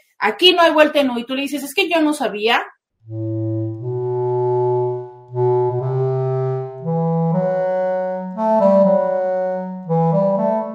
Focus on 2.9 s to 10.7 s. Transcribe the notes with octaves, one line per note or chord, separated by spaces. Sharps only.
A2
B2
B2
B2
C3
E3
F#3
A3
G3
F#3
E3
G3
A3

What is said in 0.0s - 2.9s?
Aquí no hay vuelta en U y tú le dices, es que yo no sabía,